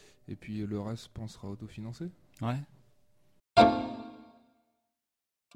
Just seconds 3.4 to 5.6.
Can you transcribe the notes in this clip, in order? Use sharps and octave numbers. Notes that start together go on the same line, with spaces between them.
A3 A#3 C4 D#4 F4 F5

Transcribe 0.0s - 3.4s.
Et puis le reste, je pense, sera autofinancé. Ouais.